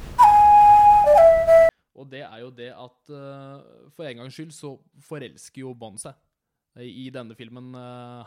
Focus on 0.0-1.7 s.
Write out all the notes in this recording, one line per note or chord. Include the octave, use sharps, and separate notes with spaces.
B5
G#5
D5
G#5
E5
E5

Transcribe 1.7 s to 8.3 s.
Og det er jo det at uh, for en gangs skyld så forelsker jo Bond seg. I denne filmen uh,